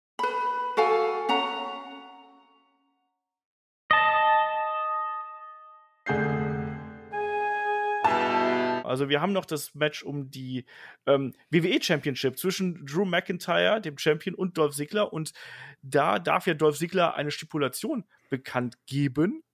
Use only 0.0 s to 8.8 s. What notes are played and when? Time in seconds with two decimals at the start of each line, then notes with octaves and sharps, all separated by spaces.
0.19 B4 B5
0.77 F#4 A4 F5 G#5
1.29 C#4 F#5 A#5
3.91 D#5 A5
6.06 F1 D3 G#4 G6 C7
7.14 G#4 G#5
8.04 G2 B2 E4 A5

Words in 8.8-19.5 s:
Also wir haben noch das Match um die ähm, WWE Championship zwischen Drew McIntyre, dem Champion, und Dolph Ziggler. Und da darf ja Dolph Ziggler eine Stipulation bekannt geben.